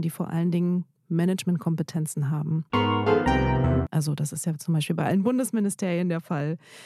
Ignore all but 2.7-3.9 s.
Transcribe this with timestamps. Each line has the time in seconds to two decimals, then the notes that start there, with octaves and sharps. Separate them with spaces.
2.73 G#2 B3 A#4 C6 C#6
3.06 D#3 F3 B3 G#4 A4 F5 C6
3.26 C2 C3 G5 A#5
3.64 E2 E5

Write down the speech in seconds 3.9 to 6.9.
Also das ist ja zum Beispiel bei allen Bundesministerien der Fall.